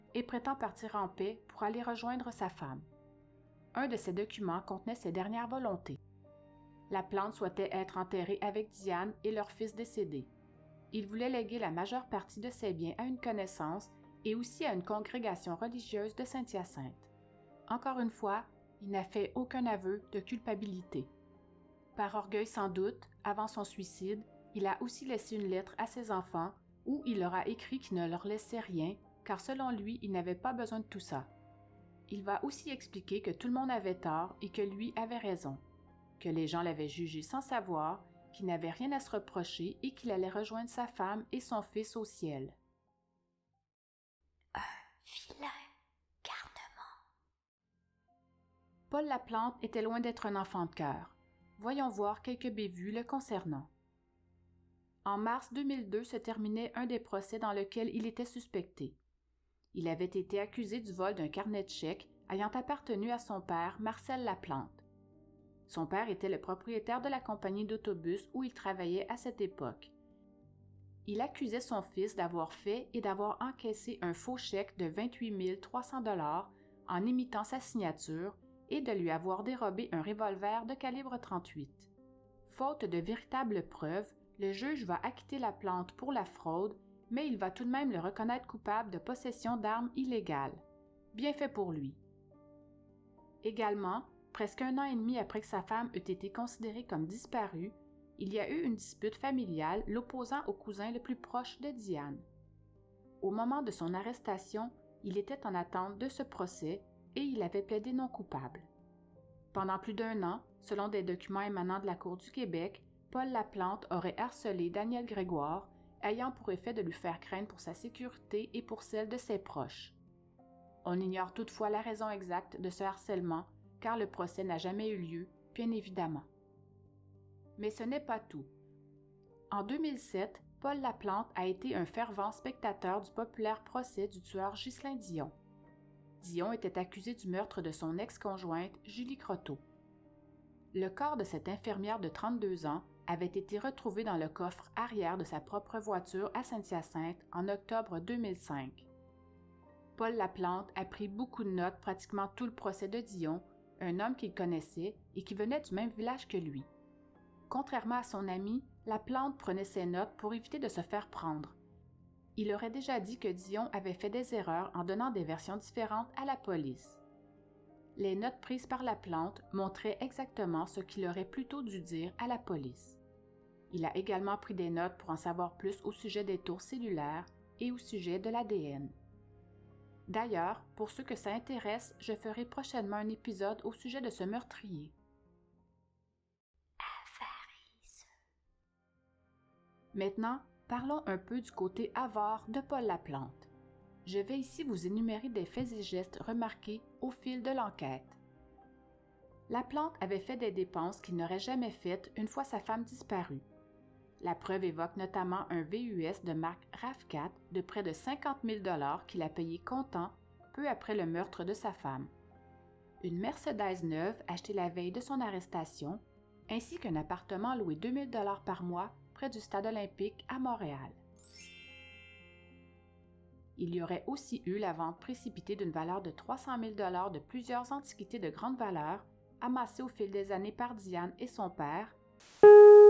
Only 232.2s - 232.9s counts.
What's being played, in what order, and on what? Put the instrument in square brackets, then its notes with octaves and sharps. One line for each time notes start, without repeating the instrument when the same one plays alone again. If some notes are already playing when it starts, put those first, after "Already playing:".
[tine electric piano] G#4